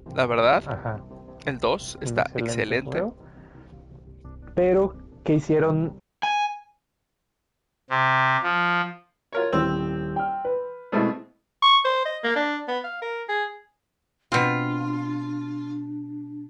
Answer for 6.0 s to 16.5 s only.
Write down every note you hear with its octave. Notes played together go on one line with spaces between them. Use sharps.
G#5
C3
F3
F4 A#4 C#5
D#1 C4 E4 E6
G5 F6
B4
B2 G#3 A3 C4 E4
C#6
C5
D#5
A#3
D4
B3
F5
A#4
G#4
B2 C4 D4 F4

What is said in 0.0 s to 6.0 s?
la verdad. Ajá. El 2 un está excelente. Pero, ¿qué hicieron?